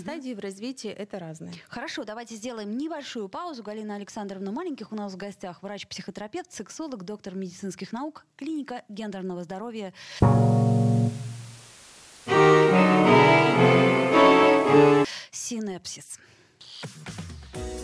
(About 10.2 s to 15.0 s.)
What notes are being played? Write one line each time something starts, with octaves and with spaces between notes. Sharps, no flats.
A#2 C#3 F#3
D#3 F#4 G4 A#4
D3 F#3 D#4
B2 D3 B3 E4 G#4 A#4
C3 F3 F#3 B3 A4
C#4 D#4 E4 F#4 A4 C#5
D3 G#4 A4